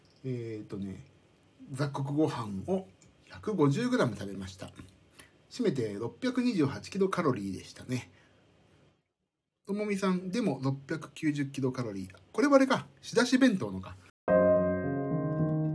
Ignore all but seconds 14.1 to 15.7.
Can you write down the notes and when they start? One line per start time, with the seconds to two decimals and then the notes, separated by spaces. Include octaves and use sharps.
14.28 F#2 C5 D#5
14.56 F#2
14.84 C#3
15.11 D#3
15.39 D#3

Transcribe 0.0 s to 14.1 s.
えっ、とね、雑穀ご飯を 150g 食べました。締めて628キロカロリーでしたね。ともみさん、でも690キロカロリー。これはあれか。仕出し弁当のか。